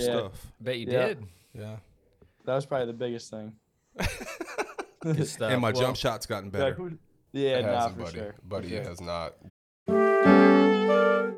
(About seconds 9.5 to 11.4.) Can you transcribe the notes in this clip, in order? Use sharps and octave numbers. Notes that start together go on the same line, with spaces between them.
A3 G4
G3 B3 C#4 A4
A#4 D5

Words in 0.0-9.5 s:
stuff. Bet you Yeah. did. Yeah, That was probably the biggest thing. Good stuff. and my Well, jump shot's gotten better. yeah, It nah, hasn't, for buddy. sure. Buddy, For it sure. has not.